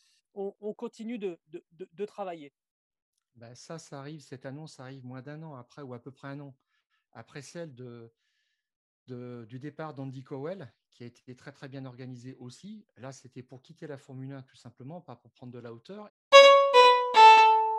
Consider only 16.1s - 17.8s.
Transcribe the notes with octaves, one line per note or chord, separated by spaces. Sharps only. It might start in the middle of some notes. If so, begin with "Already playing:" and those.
C#5
B4
A4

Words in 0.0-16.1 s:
on continue de, travailler. Bah, ça, ça cette annonce arrive moins d'un an après, ou à peu près un an, après celle du départ d'Andy Cowell, qui a été très bien organisé aussi. Là, c'était pour quitter la Formule 1 tout simplement, pas pour prendre de la hauteur.